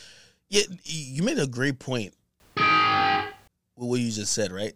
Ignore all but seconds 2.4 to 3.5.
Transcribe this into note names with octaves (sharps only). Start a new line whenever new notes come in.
G#4 G5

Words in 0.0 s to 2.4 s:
Yeah, you made a great point